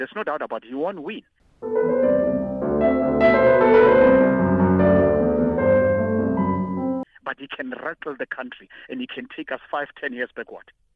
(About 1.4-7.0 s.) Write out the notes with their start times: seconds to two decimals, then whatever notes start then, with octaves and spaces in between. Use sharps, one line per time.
1.62 B3 A4
1.75 B4
1.82 E2
1.89 C5
2.02 C2 D5
2.22 C2
2.42 C4
2.62 D2
2.81 C4 E5
3.02 D2
3.21 B2 E5
3.34 C5
3.41 B2
3.47 B4
3.61 B3 A4
3.74 B4
3.80 D2
3.87 C5
4.00 C2
4.20 C2
4.39 F#2
4.60 F#2
4.79 D2 D5
4.99 D2
5.19 E2
5.38 E2
5.58 G2 C5
5.79 G2
5.97 A3
6.18 C2
6.37 F#2 B5
6.57 F#2
6.77 C4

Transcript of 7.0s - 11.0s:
But he can rattle the country and he can take us five, ten years backward.